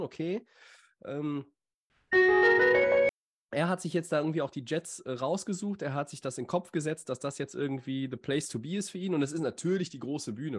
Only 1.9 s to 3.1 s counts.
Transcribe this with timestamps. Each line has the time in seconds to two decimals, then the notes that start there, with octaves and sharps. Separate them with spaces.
2.12 F#4 A#6
2.28 G#4
2.43 A#4
2.59 B4
2.74 C#5 C#7
2.83 B4
2.92 C#5